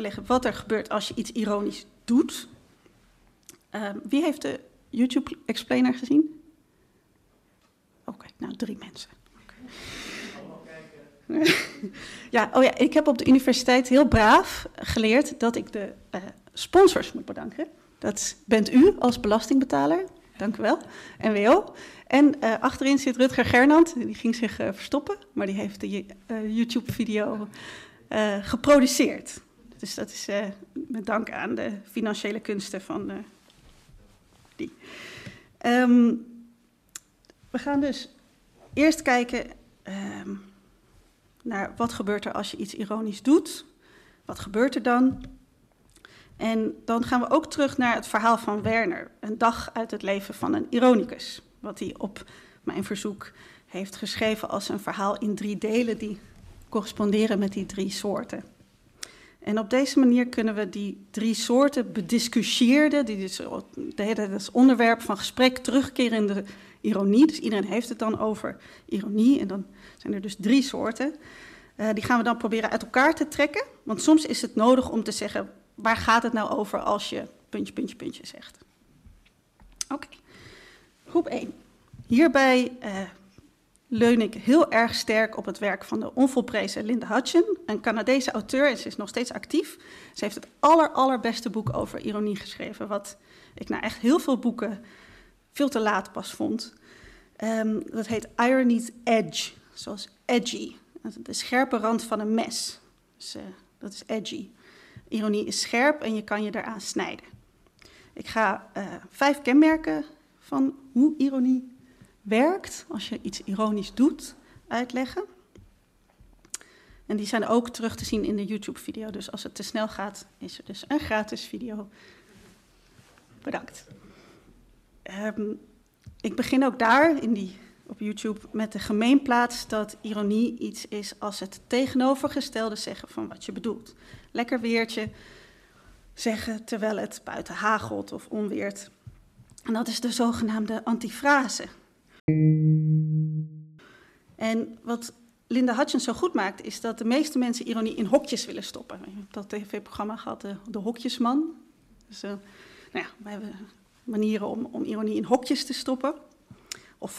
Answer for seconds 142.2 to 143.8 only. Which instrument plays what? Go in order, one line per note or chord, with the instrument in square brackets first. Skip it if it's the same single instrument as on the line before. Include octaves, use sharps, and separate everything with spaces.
[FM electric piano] D#3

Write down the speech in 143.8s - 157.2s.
En wat Linda Hutchins zo goed maakt, is dat de meeste mensen ironie in hokjes willen stoppen. Je hebt dat tv-programma gehad, de, de Hokjesman. Dus, uh, nou ja, we hebben manieren om, om ironie in hokjes te stoppen. Of,